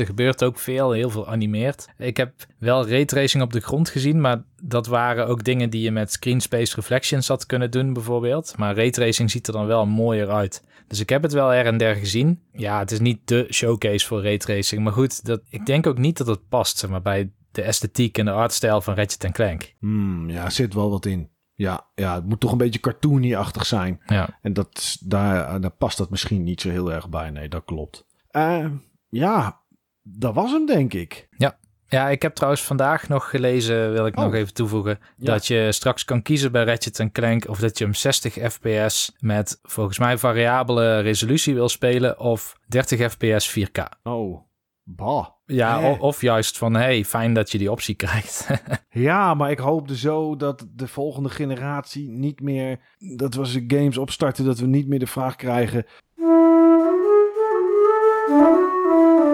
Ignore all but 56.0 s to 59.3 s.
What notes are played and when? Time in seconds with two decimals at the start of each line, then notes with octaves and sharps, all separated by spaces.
56.19 E4
56.79 E4
56.85 F#4
57.02 G#4
57.35 A4
57.52 F#4
57.68 G#4
57.85 A4
58.02 A4
58.28 D4
58.40 E4
58.52 F#4
58.85 E4
59.18 D4